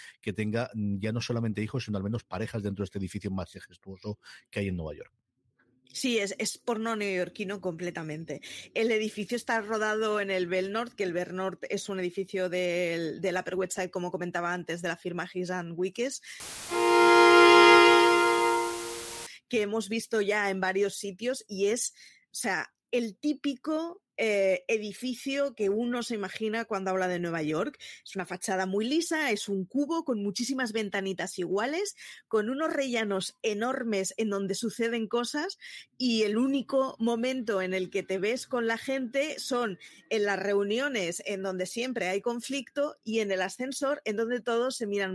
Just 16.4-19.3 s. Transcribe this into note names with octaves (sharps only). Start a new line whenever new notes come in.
F4 G#4 A#4